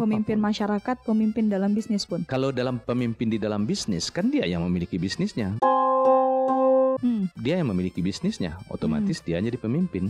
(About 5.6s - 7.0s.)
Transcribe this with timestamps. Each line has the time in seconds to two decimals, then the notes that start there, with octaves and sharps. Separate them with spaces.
5.62 C4 G#5 C6
6.05 C4
6.48 C4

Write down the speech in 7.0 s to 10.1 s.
Hmm. Dia yang memiliki bisnisnya, otomatis dia jadi pemimpin.